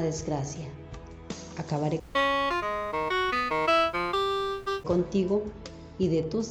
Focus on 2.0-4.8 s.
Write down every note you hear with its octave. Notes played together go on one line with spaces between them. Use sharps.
C#4
F4
G#3
D#3
F#4
B3
D#3
E4
F3
G4
G4